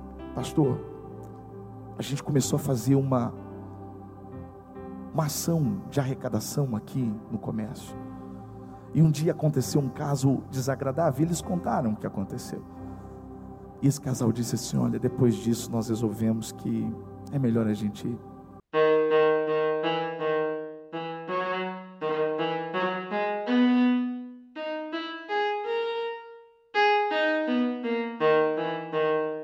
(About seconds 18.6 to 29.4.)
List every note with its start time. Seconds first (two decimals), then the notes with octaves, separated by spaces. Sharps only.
18.74 D#3
19.11 D#3
19.47 D#3
19.83 E3
20.20 D#3
20.93 E3
21.29 F#3
22.02 D#3
22.39 E3
22.74 F#3
23.11 G#3
23.47 B3
24.56 D#4
24.93 E4
25.29 G#4
25.66 A#4
26.75 G#4
27.11 D#4
27.47 B3
27.84 A#3
28.21 D#3
28.57 E3
28.93 D#3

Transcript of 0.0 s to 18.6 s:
Pastor, a gente começou a fazer uma, uma ação de arrecadação aqui no comércio. E um dia aconteceu um caso desagradável, eles contaram o que aconteceu. E esse casal disse assim: Olha, depois disso nós resolvemos que é melhor a gente